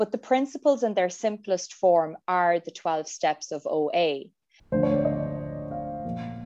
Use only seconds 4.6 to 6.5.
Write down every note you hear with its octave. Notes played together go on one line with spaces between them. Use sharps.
D2 D3 F3 C5
C#5
D5
D#5
F5
A#2 F3 A#3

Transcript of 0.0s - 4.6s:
But the principles in their simplest form are the 12 steps of OA.